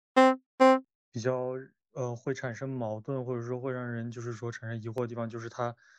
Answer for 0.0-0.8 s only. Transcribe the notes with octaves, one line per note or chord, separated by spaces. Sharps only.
C4
C4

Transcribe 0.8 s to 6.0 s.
比较呃会产生矛盾，或者说会让人就是说产生疑惑的地方，就是它。